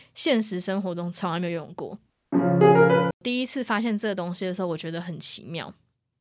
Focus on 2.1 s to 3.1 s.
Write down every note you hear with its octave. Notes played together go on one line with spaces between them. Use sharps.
C#3 F3
G#4
A#4
B4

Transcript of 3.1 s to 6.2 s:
第一次发现这个东西的时候，我觉得很奇妙。